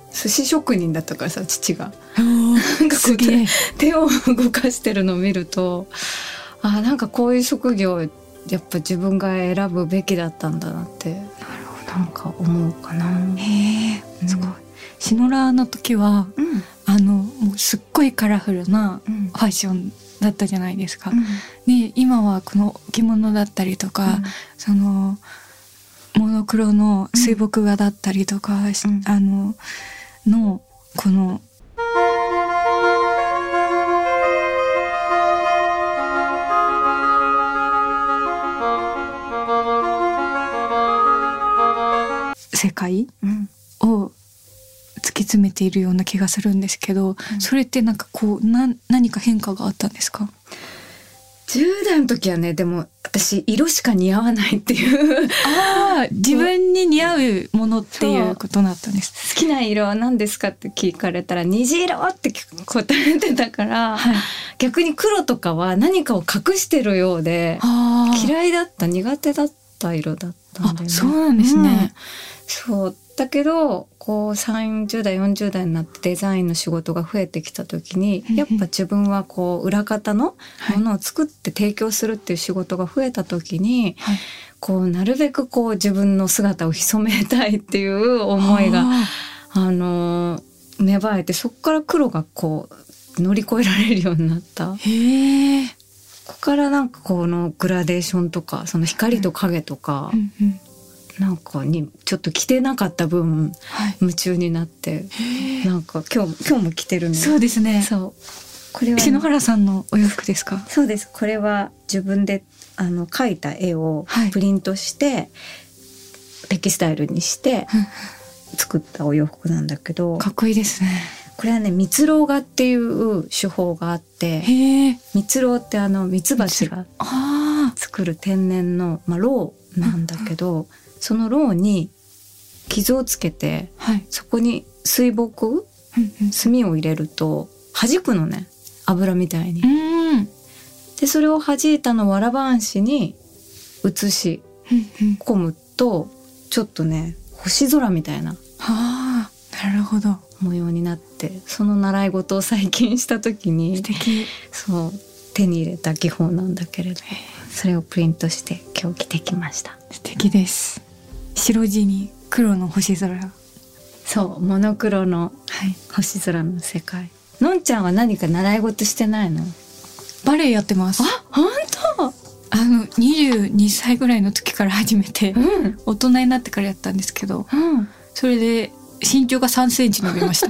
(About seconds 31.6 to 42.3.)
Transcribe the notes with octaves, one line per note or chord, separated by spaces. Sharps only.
A#4
F4
F4
F4
F4
A#4
F4
F4
C#5
C#5
F4
F4
F4
C5
D#5
C5
D#5
F4
D#5
F4
D#5
F4
F4
D#5
C#4
F4
F4
G#4
C#4
C#4
G#4
C#4
C#4
G#4
C#4
G#4
C#4
F4
C#4
A#3
F4
C#4
C#4
A#3
A#3
A#3
F4
F4
C#4
C#5
A#3
A#3
G#4
C#4
G#4
G#4
A#3
A#3
C#5
C#4